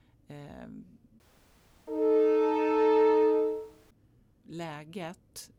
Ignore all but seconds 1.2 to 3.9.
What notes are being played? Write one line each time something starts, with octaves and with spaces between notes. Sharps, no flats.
D#4 A4